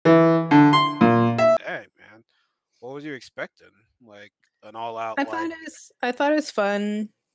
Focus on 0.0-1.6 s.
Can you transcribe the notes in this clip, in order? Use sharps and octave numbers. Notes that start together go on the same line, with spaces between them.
E3
D3
C6
A#2
E5